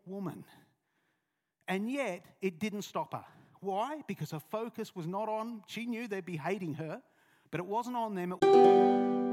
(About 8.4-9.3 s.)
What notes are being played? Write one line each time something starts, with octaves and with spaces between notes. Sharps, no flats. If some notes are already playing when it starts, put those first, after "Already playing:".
G4
B3
G3